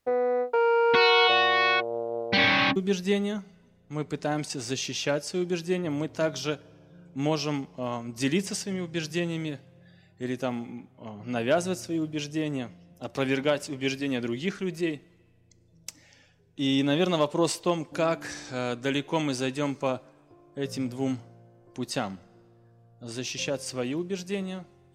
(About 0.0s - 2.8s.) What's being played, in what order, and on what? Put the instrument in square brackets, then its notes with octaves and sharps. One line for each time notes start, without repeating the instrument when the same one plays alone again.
[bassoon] B3
A#4
[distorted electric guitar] F#4
[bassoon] A#2
[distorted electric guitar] G3 C#4